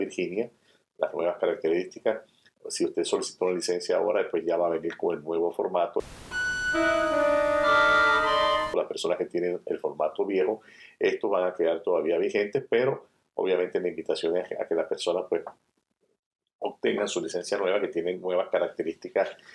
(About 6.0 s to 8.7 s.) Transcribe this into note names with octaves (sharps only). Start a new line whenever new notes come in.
F#6
D#4 E4
D4
A4 B5 D6 F6
D5 C6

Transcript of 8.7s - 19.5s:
Las personas que tienen el formato viejo, estos van a quedar todavía vigentes, pero obviamente la invitación es a que las personas pues obtengan su licencia nueva que tiene nuevas características